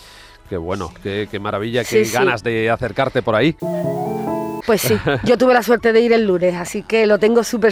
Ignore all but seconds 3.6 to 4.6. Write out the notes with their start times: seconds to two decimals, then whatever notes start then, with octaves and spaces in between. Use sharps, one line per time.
3.62 F3 E5
3.72 D#5
3.83 C#3 E5
3.95 F#5
4.05 A3 G5
4.27 E4 A5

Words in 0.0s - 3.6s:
Qué bueno, qué, maravilla, qué ganas de acercarte por ahí.